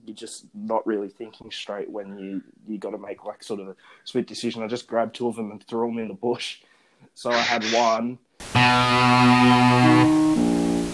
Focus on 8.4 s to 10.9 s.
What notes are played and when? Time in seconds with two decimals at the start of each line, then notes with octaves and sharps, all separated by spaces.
8.56 B2
9.83 D#3
10.36 A#1